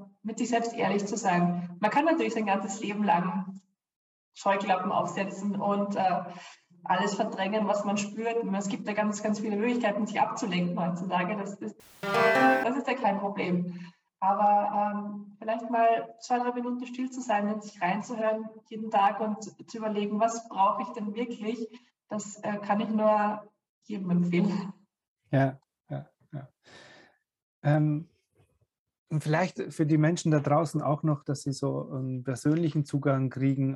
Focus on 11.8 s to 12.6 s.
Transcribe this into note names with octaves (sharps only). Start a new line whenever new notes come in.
G3
A3 A#3
C4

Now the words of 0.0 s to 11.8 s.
mit sich selbst ehrlich zu sein. Man kann natürlich sein ganzes Leben lang Scheuklappen aufsetzen und äh, alles verdrängen, was man spürt. Es gibt da ganz, ganz viele Möglichkeiten, sich abzulenken heutzutage. Das ist,